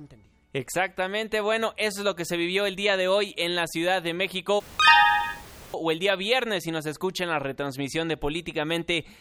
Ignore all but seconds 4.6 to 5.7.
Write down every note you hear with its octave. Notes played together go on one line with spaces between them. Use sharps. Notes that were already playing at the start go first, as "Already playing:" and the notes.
G#5 A#5 D#6 G6 A6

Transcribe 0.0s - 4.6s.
entendido. Exactamente, bueno, eso es lo que se vivió el día de hoy en la Ciudad de México